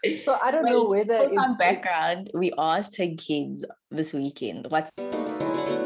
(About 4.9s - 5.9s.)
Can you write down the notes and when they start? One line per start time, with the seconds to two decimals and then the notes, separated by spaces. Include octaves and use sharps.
4.98 G3 B3
5.12 A3 A#3 D#4 F#4
5.26 A4 B4
5.40 F#3 G#3 E4 D#5
5.54 F#3 D4 F#5
5.66 A3 B3 F#4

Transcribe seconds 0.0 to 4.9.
So i don't know whether for some background we asked her kids this weekend what's